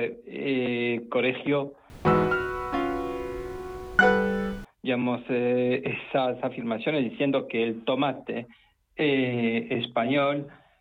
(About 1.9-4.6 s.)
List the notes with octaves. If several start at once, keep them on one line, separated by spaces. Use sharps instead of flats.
E2 G#2 F#4 B4 E6
F6
C#4 F4
G3 A4 B4 F#5 F#6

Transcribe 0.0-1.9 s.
corrigió,